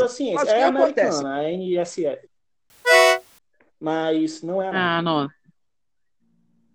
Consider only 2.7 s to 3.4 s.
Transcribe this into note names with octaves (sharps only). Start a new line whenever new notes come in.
F#4 B4 E5